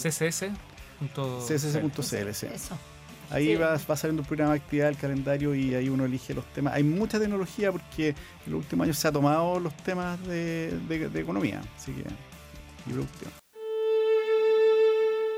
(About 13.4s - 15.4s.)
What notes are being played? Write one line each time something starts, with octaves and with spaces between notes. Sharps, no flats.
A4